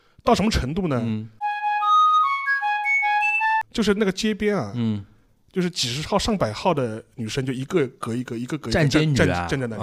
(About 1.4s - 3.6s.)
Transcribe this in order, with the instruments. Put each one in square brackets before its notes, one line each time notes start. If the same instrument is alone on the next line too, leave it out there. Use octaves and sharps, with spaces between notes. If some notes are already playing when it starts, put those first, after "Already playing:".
[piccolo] G#5
G#5
D#6
C#6
G#6
G#5
C#7
G#5
E7
A5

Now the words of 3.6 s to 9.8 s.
就是那个街边啊，嗯，就是几十号、上百号的女生，就一个隔一个，一个隔一个站站啊，站在那里。